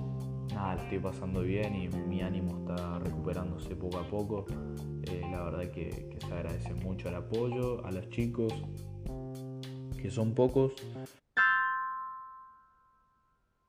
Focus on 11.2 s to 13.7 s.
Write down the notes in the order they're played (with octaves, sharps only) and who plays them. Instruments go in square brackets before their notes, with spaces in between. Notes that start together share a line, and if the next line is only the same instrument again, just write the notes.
[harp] C6 E6 F6 G6 A6